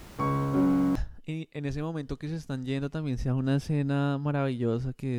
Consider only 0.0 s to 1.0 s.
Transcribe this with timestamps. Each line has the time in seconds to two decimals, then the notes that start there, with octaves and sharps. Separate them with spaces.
0.19 C#2 C#6
0.53 C#3 F#3